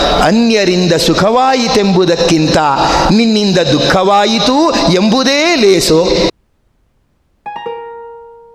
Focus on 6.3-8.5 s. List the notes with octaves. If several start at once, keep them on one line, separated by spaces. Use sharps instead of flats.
G#5
A#5
A#4